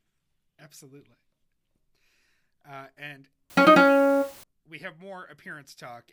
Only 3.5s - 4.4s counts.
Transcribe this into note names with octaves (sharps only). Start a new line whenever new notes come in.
C#4
D#4
C#4